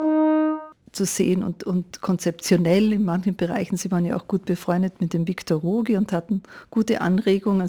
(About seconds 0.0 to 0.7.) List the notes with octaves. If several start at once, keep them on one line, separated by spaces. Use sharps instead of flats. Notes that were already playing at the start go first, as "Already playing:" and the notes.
Already playing: D#4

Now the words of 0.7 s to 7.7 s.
zu sehen und, und konzeptionell in manchen Bereichen. Sie waren ja auch gut befreundet mit dem Viktor Rogi und hatten gute Anregungen.